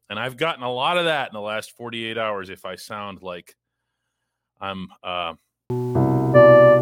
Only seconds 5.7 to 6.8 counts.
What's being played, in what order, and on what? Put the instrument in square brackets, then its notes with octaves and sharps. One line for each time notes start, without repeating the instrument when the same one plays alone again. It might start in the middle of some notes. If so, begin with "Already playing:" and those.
Already playing: [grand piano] B2
C2
[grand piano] B2 [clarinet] D5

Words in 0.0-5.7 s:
And I've gotten a lot of that in the last 48 hours. If I sound like I'm uh,